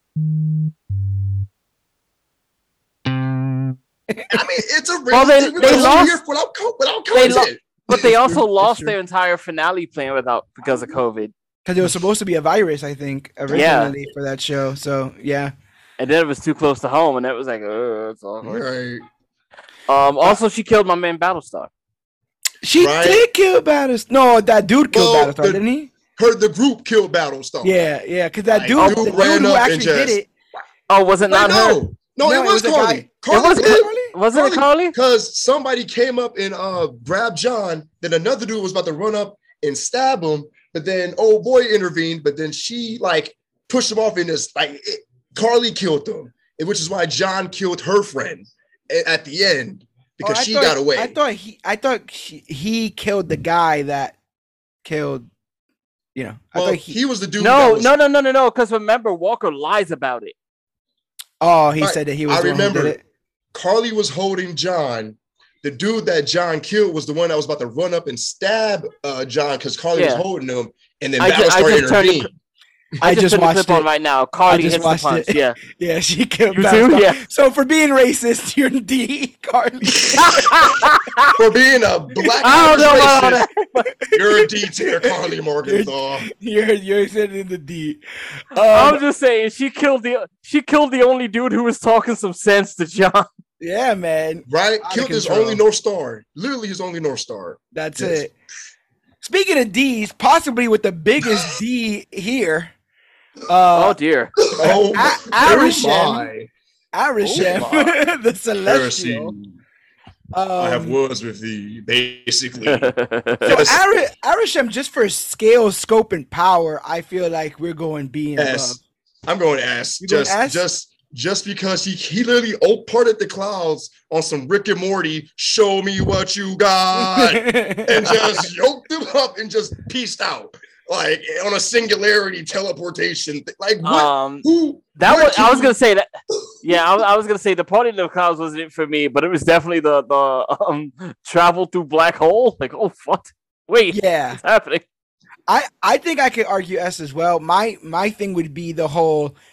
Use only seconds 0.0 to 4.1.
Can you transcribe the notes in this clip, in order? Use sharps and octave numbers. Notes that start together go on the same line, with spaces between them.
D#3
G2
C3